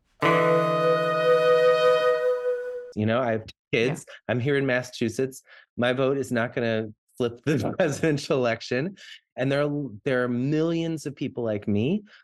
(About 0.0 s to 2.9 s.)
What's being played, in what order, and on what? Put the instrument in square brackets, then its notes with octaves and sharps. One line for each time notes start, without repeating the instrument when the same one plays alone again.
[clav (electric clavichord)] D3 E3 [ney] B4 [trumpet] D#5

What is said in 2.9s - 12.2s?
You know, I have kids. Yeah. I'm here in Massachusetts. My vote is not going to flip the presidential election, and there are there are millions of people like me.